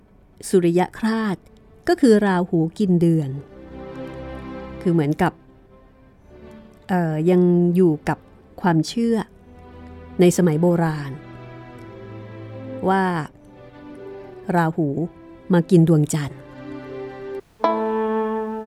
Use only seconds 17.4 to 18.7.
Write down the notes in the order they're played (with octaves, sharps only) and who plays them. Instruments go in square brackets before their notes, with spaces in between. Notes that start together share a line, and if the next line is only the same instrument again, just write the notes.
[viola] A3 [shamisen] E4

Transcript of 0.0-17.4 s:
สุริยคราสก็คือราหูกินเดือนคือเหมือนกับยังอยู่กับความเชื่อในสมัยโบราณว่าราหูมากินดวงจันทร์